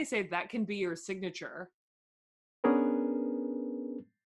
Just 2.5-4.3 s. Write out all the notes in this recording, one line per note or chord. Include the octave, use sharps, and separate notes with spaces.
B3 C#4 D4 G#4 A#4 B4